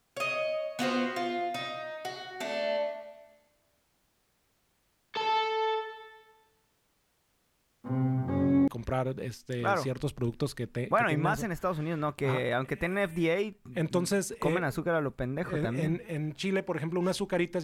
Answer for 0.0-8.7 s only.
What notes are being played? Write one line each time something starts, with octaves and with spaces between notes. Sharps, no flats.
C#5 D#5
B3 F4 F#4 C5
F4
D#4
F#4
A3 D4
A4 A5
C3
F#1 C#4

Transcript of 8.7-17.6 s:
comprar este, ciertos productos que te... Bueno, y más en Estados Unidos, ¿no? Que aunque tienen FDA, entonces comen eh, azúcar a lo pendejo también. En, Chile, por ejemplo, unas azucaritas